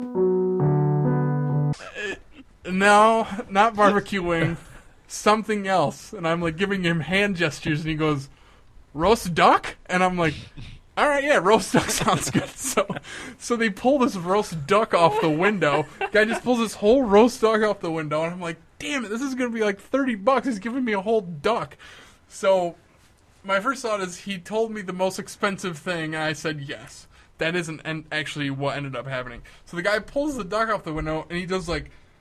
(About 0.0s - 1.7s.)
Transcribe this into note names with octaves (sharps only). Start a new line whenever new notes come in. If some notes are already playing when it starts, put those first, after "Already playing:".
Already playing: B3
F#3
D3
B3
D3